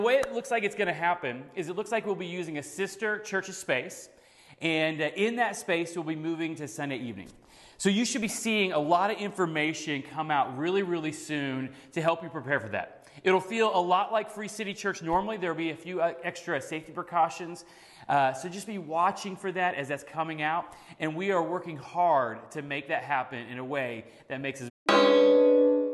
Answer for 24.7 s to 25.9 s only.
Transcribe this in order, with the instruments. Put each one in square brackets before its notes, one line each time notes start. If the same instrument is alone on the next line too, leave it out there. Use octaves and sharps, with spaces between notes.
[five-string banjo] G#3 C#4 [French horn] D4 [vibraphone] B4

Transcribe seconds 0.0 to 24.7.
way it looks like it's going to happen is it looks like we'll be using a sister church's space. And uh, in that space, we'll be moving to Sunday evening. So you should be seeing a lot of information come out really, really soon to help you prepare for that. It'll feel a lot like Free City Church normally. There'll be a few uh, extra safety precautions. Uh, so just be watching for that as that's coming out. And we are working hard to make that happen in a way that makes as